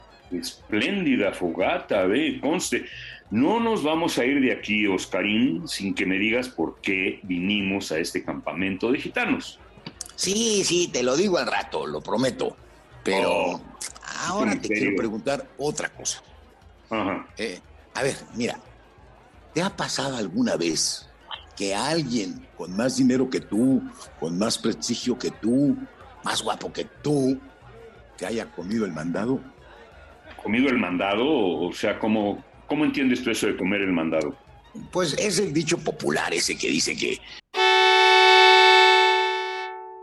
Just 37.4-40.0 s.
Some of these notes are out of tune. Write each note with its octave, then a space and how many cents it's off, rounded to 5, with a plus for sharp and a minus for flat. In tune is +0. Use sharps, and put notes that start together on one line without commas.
F#4 +20 A4 +0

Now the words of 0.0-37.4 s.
Espléndida fogata, ve, conste. No nos vamos a ir de aquí, Oscarín, sin que me digas por qué vinimos a este campamento de gitanos. Sí, sí, te lo digo al rato, lo prometo. Pero oh, ahora te quiero preguntar otra cosa. Eh, a ver, mira, ¿te ha pasado alguna vez que alguien con más dinero que tú, con más prestigio que tú, más guapo que tú, te haya comido el mandado? ¿Comido el mandado? O sea, ¿cómo, cómo entiendes tú eso de comer el mandado? Pues es el dicho popular ese que dice que,